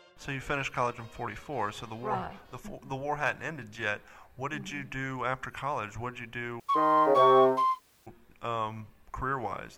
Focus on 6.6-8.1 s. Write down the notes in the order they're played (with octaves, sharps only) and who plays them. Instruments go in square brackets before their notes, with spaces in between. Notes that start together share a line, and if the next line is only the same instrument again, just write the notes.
[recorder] C#6
[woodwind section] D#3 [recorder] C6
[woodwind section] C#3
[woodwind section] C3 [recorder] C#6
[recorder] C6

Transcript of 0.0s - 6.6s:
So you finished college in '44. So the war Right. the, the war hadn't ended yet. What did you do after college? What did you